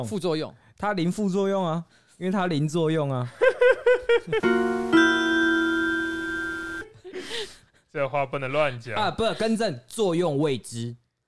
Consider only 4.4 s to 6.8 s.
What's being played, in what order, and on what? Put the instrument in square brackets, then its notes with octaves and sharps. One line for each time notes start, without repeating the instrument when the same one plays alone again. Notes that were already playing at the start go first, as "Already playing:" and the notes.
[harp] A#3 F4 F#4
[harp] E4 [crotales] F6 G6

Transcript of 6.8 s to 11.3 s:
这话不能乱讲啊！不，更正，作用未知，